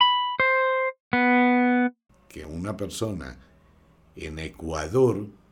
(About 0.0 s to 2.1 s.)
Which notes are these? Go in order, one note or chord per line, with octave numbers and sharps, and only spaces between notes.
B5
C5
B3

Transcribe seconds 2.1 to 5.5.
que una persona en Ecuador